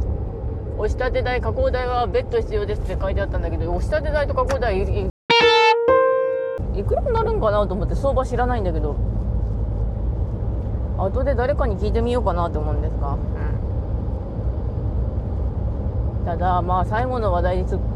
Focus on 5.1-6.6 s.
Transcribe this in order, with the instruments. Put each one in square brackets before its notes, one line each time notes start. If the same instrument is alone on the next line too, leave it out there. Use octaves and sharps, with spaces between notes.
[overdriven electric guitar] A#4
[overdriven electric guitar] A4 [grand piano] A#4
[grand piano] C5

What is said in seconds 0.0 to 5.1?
押し立て代加工代は別途必要ですって書いてあったんだけど押し立て代と加工代い